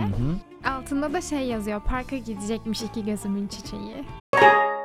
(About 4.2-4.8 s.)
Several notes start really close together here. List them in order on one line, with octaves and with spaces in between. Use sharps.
C#5 A#5 G#4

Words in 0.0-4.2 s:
Hı hı. Altında da şey yazıyor. Parka gidecekmiş iki gözümün çiçeği.